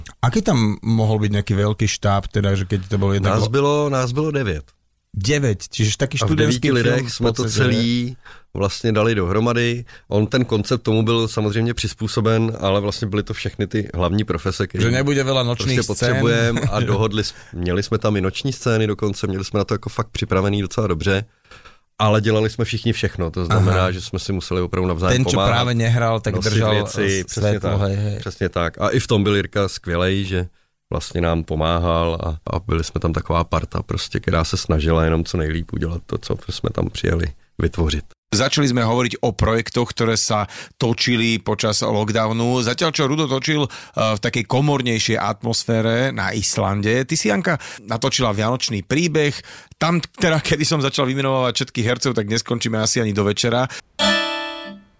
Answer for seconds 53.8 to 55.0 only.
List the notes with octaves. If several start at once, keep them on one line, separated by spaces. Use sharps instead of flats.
D4 E4 D#5 A5